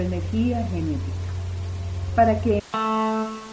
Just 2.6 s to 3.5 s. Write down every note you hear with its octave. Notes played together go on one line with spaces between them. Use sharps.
A3